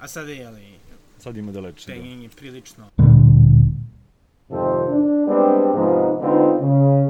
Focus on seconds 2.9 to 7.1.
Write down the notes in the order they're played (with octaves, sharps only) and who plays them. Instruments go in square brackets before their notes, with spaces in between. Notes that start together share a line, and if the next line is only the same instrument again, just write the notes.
[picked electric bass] D1 A#2 D3 G3
[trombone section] F2 G#2 C3 D#3 A4 C5
D4
G3 G#3 B3 C4 D4
G#2 C3 F3 G#3 B3 D#4
D3 G#3 B3 C4 D#4 F4
C#3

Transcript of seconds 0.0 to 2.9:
a sada je, li... Sad ima da leče, da. je prilično